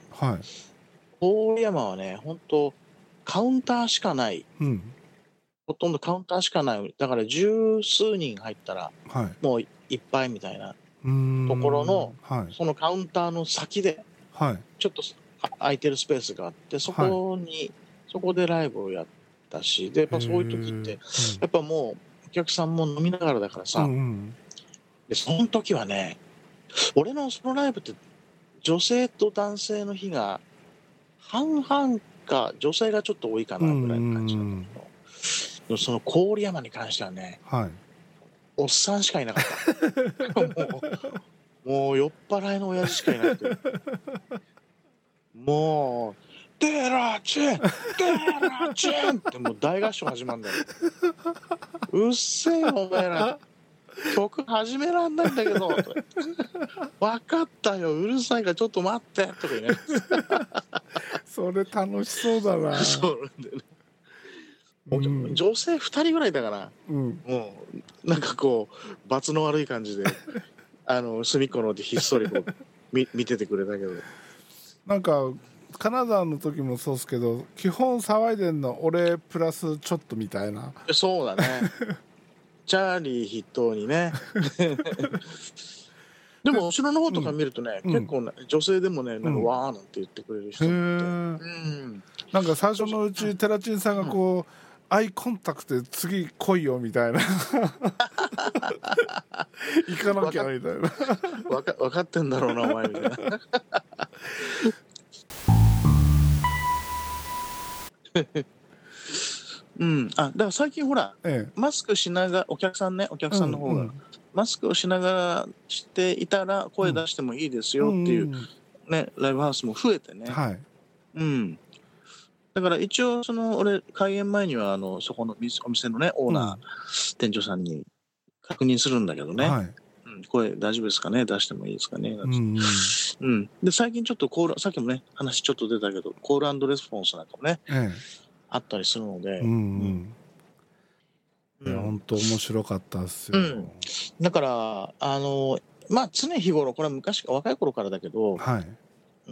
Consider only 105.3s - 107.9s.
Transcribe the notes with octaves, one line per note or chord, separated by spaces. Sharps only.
A1
D2
B5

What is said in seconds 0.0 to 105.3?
えー、はい。郡山はね、本当カウンターしかない。うん。ほとんどカウンターしかない。だから十数人入ったら、はい、もういっぱいみたいなところの、はい、そのカウンターの先で、はい、ちょっと空いてるスペースがあって、そこに、はい、そこでライブをやったし、で、やっぱそういう時って、やっぱもうお客さんも飲みながらだからさ、うんうんで、その時はね、俺のそのライブって女性と男性の日が半々か、女性がちょっと多いかなぐらいの感じなんだけど、その郡山に関してはね、はい、おっさんしかいなかった。もう、もう酔っ払いの親父しかいなくて。もう、テラチェンテラチェンってもう大合唱始まるんだよ。うっせえよ、お前ら。曲始めらんないんだけど、分かったよ、うるさいからちょっと待って、とかね。それ楽しそうだな。そうなんだよね。うん、女性2人ぐらいだから、うん、も うなんかこう罰の悪い感じであの隅っこのでひっそりこう見見ててくれたけど。なんか金沢の時もそうですけど基本騒いでんの俺プラスちょっとみたいな。そうだねチャーリー筆頭にね。でも後ろの方とか見るとね、うん、結構、ね、女性でもね、なんかわーなんて言ってくれる人もいて、うん、なんか最初のうち、テラチンさんがこう、うん、アイコンタクトで次来いよみたいな。行かなきゃみたいな。分か分かってんだろうなお前みたいな